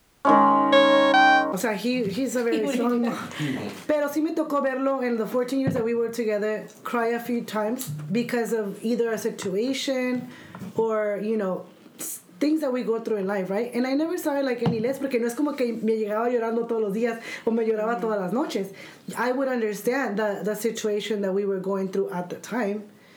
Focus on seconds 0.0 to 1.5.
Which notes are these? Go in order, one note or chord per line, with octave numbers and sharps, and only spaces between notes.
D#3 G#3 C#4
C#5
G5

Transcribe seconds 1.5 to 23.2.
O sea, he, he's a very strong Pero sí me tocó verlo in the 14 years that we were together cry a few times because of either a situation or, you know, things that we go through in life, right? And I never saw it like any less porque no es como que me llegaba llorando todos los días o me lloraba mm. todas las noches. I would understand the, the situation that we were going through at the time.